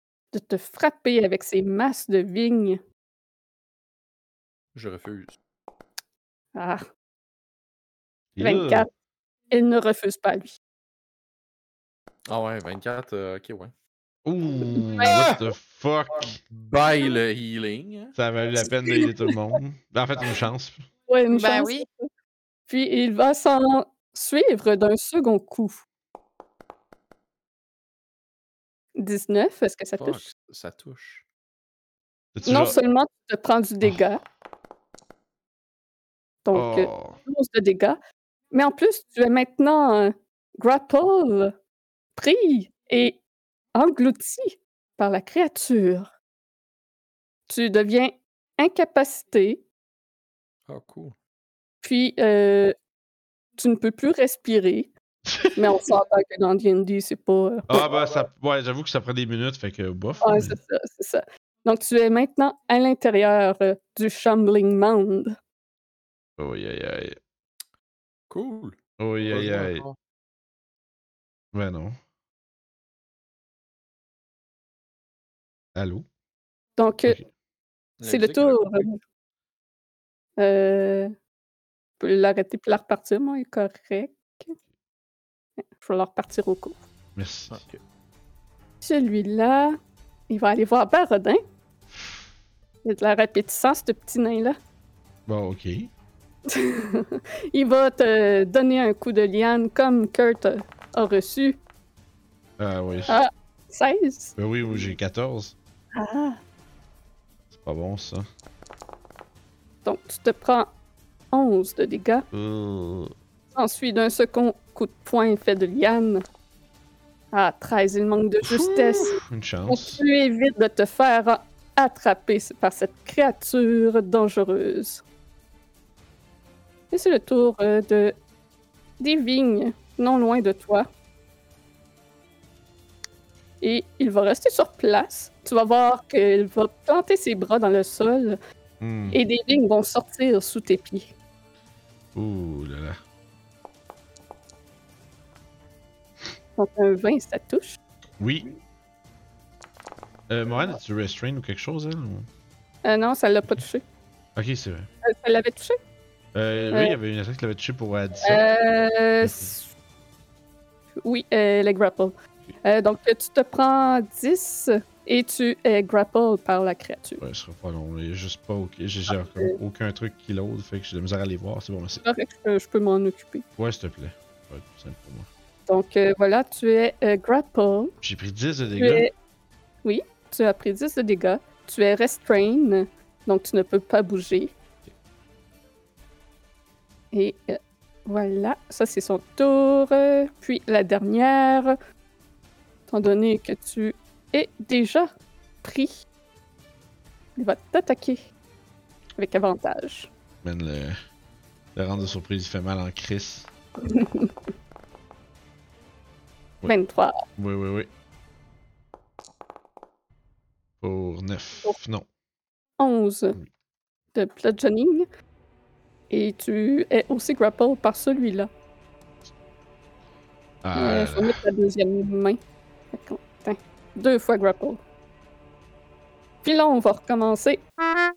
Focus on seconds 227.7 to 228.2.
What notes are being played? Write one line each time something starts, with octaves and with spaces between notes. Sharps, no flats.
E4
F4